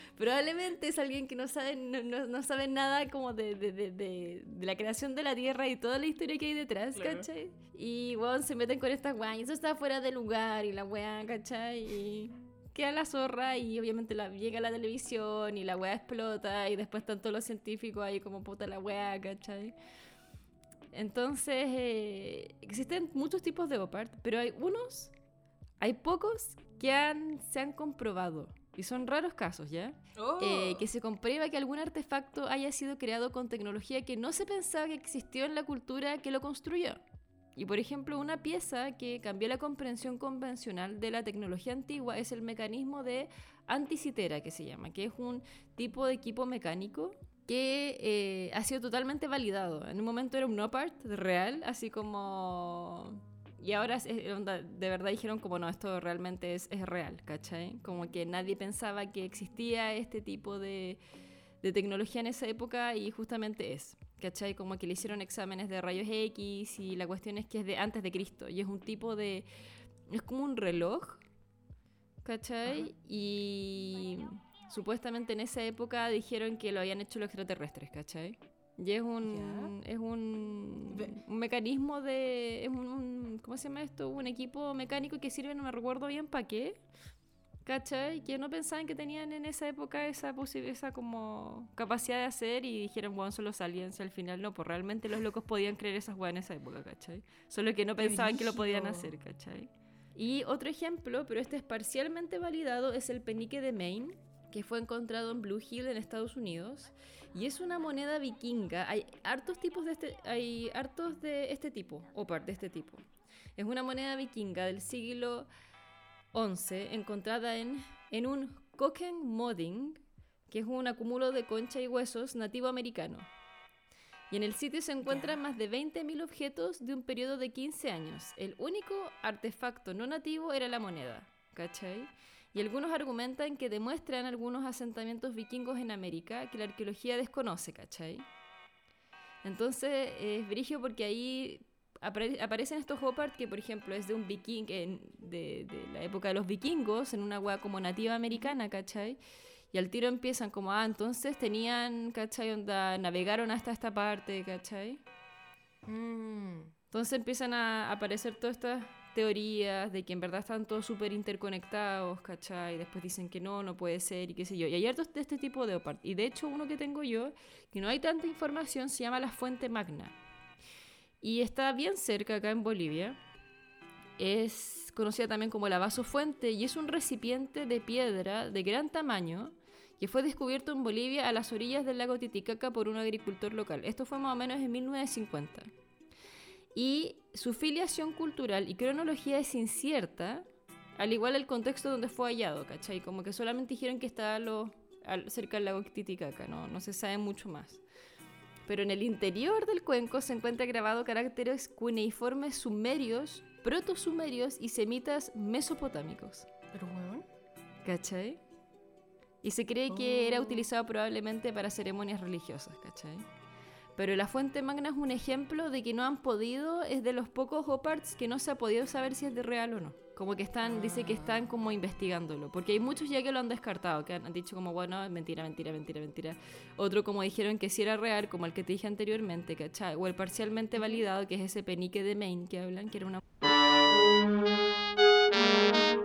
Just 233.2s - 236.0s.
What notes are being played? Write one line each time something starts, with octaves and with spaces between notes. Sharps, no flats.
D3 D4 D5 B5
G#3
G#4
G#4 F#5
G3 G#3 A#3
D#4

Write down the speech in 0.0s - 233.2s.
Probablemente es alguien que no sabe, no, sabe nada como de, de, de, de, la creación de la Tierra y toda la historia que hay detrás, ¿cachai? Y, weón, se meten con estas weas, y eso está fuera de lugar, y la wea, ¿cachai? Y queda la zorra, y obviamente la, llega la televisión, y la wea explota, y después están todos los científicos ahí como puta la wea, ¿cachai? Entonces, eh, existen muchos tipos de OPART, pero hay unos hay pocos que han, se han comprobado, y son raros casos, ¿ya? Oh. Eh, que se comprueba que algún artefacto haya sido creado con tecnología que no se pensaba que existió en la cultura que lo construyó. Y por ejemplo, una pieza que cambió la comprensión convencional de la tecnología antigua es el mecanismo de anticitera, que se llama, que es un tipo de equipo mecánico que eh, ha sido totalmente validado. En un momento era un no part real, así como y ahora de verdad dijeron como no, esto realmente es, es, real, ¿cachai? Como que nadie pensaba que existía este tipo de, de, tecnología en esa época y justamente es, ¿cachai? Como que le hicieron exámenes de rayos X y la cuestión es que es de antes de Cristo y es un tipo de... es como un reloj, ¿cachai? Y supuestamente en esa época dijeron que lo habían hecho los extraterrestres, ¿cachai? Y es un, es un, un, mecanismo de. Es un, ¿Cómo se llama esto? Un equipo mecánico que sirve, no me recuerdo bien para qué. ¿Cachai? Que no pensaban que tenían en esa época esa esa como capacidad de hacer y dijeron, bueno, son los aliens. al final no, pues realmente los locos podían creer esas weas en esa época, ¿cachai? Solo que no pensaban que lo podían hacer, ¿cachai? Y otro ejemplo, pero este es parcialmente validado, es el penique de Maine que fue encontrado en Blue Hill en Estados Unidos y es una moneda vikinga. Hay hartos tipos de este, hay hartos de este tipo o parte de este tipo. Es una moneda vikinga del siglo XI encontrada en, en un Koken Modding, que es un acúmulo de concha y huesos nativo americano. Y en el sitio se encuentran más de 20.000 objetos de un periodo de 15 años. El único artefacto no nativo era la moneda, ¿cachai? Y algunos argumentan que demuestran algunos asentamientos vikingos en América que la arqueología desconoce, ¿cachai? Entonces es brigio porque ahí aparecen estos Hopart que, por ejemplo, es de un viking, de, la época de los vikingos, en una hueá como nativa americana, ¿cachai? Y al tiro empiezan como, ah, entonces tenían, ¿cachai? Onda, navegaron hasta esta parte, ¿cachai? Mm. Entonces empiezan a aparecer todas estas teorías de que en verdad están todos súper interconectados, ¿cachai? Y después dicen que no, no puede ser y qué sé yo. Y hay hartos de este tipo de OPART. Y de hecho uno que tengo yo, que no hay tanta información, se llama la Fuente Magna. Y está bien cerca acá en Bolivia. Es conocida también como la Vaso Fuente y es un recipiente de piedra de gran tamaño que fue descubierto en Bolivia a las orillas del lago Titicaca por un agricultor local. Esto fue más o menos en 1950 y su filiación cultural y cronología es incierta, al igual el contexto donde fue hallado, ¿cachai? Como que solamente dijeron que estaba lo, cerca del lago Titicaca, ¿no? no se sabe mucho más. Pero en el interior del cuenco se encuentra grabado caracteres cuneiformes sumerios, protosumerios y semitas mesopotámicos. Pero bueno. ¿Cachai? Y se cree que era oh. utilizado probablemente para ceremonias religiosas, ¿cachai? Pero la fuente magna es un ejemplo de que no han podido, es de los pocos OPARTs que no se ha podido saber si es de real o no. Como que están, dice que están como investigándolo. Porque hay muchos ya que lo han descartado, que han dicho como, bueno, mentira, mentira, mentira, mentira. Otro como dijeron que sí era real, como el que te dije anteriormente, ¿cachai? O el parcialmente validado, que es ese penique de Maine que hablan, que era una